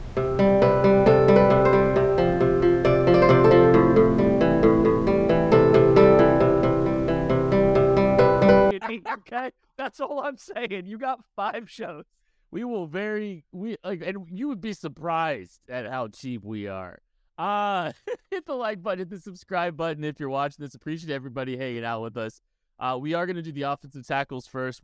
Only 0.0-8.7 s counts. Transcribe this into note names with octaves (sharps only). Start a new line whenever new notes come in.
C3
G3
C3 B4
G3
C3 A4
G3
B4
C3
C5
G3
C3
F3
C3
F3
C3 D5
F3
D5
C5
C3 D5
A4
F3
A2
A2
G3
E3
A2
A2
G3
E3
C3 A4
C3
G3 A4
E3
C3
C3
G3
E3
C3
G3
C3
G3
C3 B4
G3
B4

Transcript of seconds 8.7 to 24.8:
eight. Okay, that's all I'm saying. You got five shows. We will very we like, and you would be surprised at how cheap we are. Uh hit the like button, hit the subscribe button if you're watching this. Appreciate everybody hanging out with us. Uh, we are going to do the offensive tackles first.